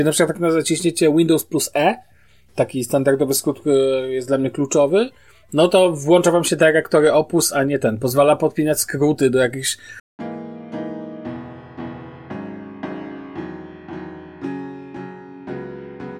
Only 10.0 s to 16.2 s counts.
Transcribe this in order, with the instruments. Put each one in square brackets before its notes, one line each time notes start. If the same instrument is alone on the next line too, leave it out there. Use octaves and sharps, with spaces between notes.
[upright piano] G#2 E3 A#3 D#4
G#2 E3 A#3 D#4
F#1 E2 B2
F#1 E2 B2
G#1 G#2 F#3 C#4
G#1 G#2 F#3 C#4
E2 D#3 F#3
E2 D#3 F#3
C#3 F#3 C#4
C#3 F#3 C#4
C#2 C#3 F#3 B3 F#4
C#3 F#3 B3 F#4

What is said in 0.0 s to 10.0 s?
na przykład tak zaciśniecie Windows plus E, taki standardowy skrót, który jest dla mnie kluczowy, no to włącza wam się dyrektory Opus, a nie ten. Pozwala podpinać skróty do jakichś